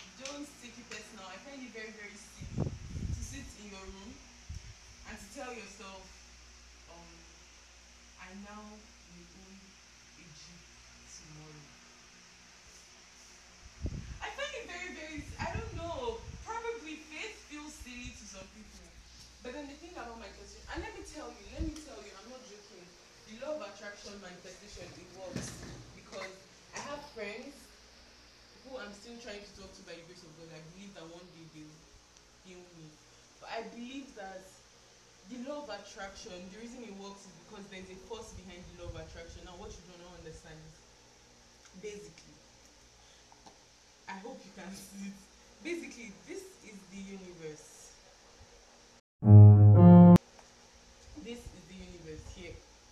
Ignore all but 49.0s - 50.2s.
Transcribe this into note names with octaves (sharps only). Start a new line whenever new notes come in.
G#2
F3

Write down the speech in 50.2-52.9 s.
This is the universe here.